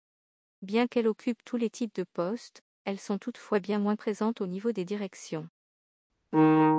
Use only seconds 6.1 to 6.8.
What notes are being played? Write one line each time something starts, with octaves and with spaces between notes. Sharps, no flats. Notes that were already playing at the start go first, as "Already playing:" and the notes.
D#3